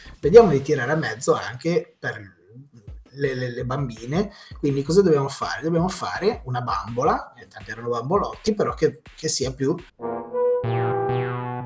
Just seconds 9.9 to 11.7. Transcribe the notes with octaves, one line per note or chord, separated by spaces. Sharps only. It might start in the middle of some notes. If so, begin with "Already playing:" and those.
E2 A#2 A#3
B4
A#2 E3 F3 G4
B2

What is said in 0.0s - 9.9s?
vediamo di tirare a mezzo anche per le, le- le bambine. Quindi cosa dobbiamo fare? Dobbiamo fare una bambola, eh, tanti erano bambolotti, però che, che sia più